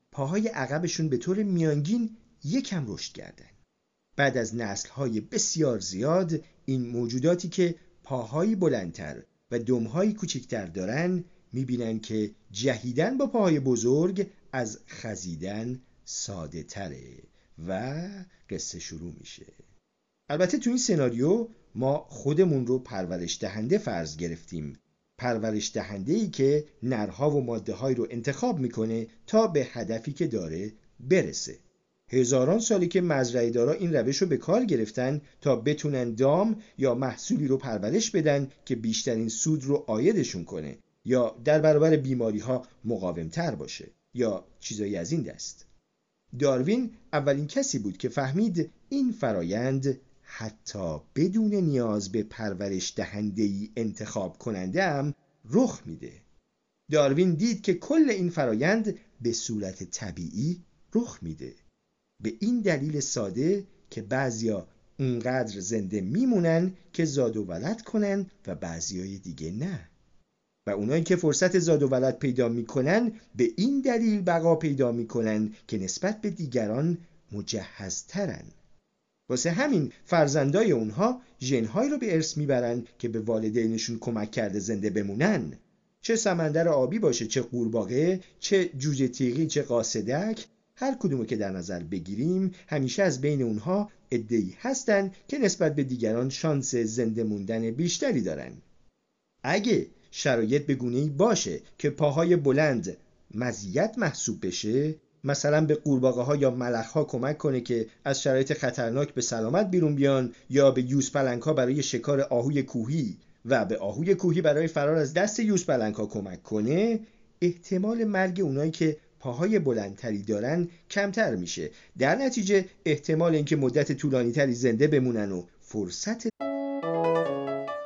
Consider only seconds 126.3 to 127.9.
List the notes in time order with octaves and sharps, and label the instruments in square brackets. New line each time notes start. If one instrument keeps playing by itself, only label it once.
[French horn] C#4 [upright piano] E5
[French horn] E3 [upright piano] D5
[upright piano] G#4
B4
D5
[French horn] C#3 [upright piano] C#5
[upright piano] E5
D5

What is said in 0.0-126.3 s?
پاهای عقبشون به طور میانگین یکم رشد کردن. بعد از نسلهای بسیار زیاد این موجوداتی که پاهایی بلندتر و دمهایی کوچکتر دارن می‌بینن که جهیدن با پاهای بزرگ از خزیدن ساده تره و قصه شروع میشه البته تو این سناریو ما خودمون رو پرورش دهنده فرض گرفتیم. پرورش دهنده ای که نرها و ماده های رو انتخاب می‌کنه تا به هدفی که داره برسه. هزاران سالی که مزرعه دارا این روش رو به کار گرفتن تا بتونن دام یا محصولی رو پرورش بدن که بیشترین سود رو آیدشون کنه یا در برابر بیماری ها مقاوم تر باشه یا چیزایی از این دست. داروین اولین کسی بود که فهمید این فرایند حتی بدون نیاز به پرورش دهنده ای انتخاب کننده هم رخ میده. داروین دید که کل این فرایند به صورت طبیعی رخ میده. به این دلیل ساده که بعضیا اونقدر زنده میمونن که زاد و ولد کنن و بعضیای دیگه نه. و اونایی که فرصت زاد و ولد پیدا می‌کنن به این دلیل بقا پیدا می‌کنن که نسبت به دیگران مجهزترن. واسه همین فرزندای اونها ژنهایی رو به ارث می‌برن که به والدینشون کمک کرده زنده بمونن. چه سمندر آبی باشه چه قورباغه چه جوجه تیغی چه قاصدک هر کدومو که در نظر بگیریم همیشه از بین اونها ادهی هستن که نسبت به دیگران شانس زنده موندن بیشتری دارن. اگه شرایط به گونه‌ای باشه که پاهای بلند مزیت محسوب بشه مثلا به قورباغه ها یا ملخ ها کمک کنه که از شرایط خطرناک به سلامت بیرون بیان یا به یوز پلنگ ها برای شکار آهوی کوهی و به آهوی کوهی برای فرار از دست یوز پلنگ ها کمک کنه احتمال مرگ اونایی که پاهای بلندتری دارن کمتر میشه. در نتیجه احتمال اینکه مدت طولانی تری زنده بمونن و فرصت